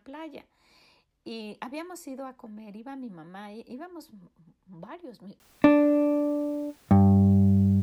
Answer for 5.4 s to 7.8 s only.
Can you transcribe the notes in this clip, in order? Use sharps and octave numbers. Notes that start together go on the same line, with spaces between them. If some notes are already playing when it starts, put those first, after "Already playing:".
D4
G2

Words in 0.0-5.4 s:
playa. Y habíamos ido a comer, iba mi mamá, íbamos varios,